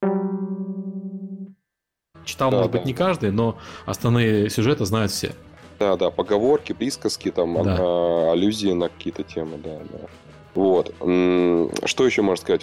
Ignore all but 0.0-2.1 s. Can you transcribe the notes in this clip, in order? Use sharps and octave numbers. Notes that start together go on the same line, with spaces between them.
F#3 G3